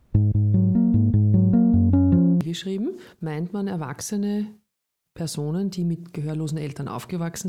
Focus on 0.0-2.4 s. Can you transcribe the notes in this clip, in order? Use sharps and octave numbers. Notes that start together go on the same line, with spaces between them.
G#2
G#2
F#3
A#3
G#2
G#2
F#3
A#3
F#2
C#4
F3